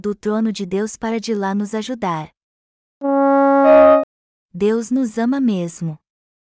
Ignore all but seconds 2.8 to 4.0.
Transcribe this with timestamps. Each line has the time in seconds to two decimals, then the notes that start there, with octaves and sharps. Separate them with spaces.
3.04 C#4
3.64 D#5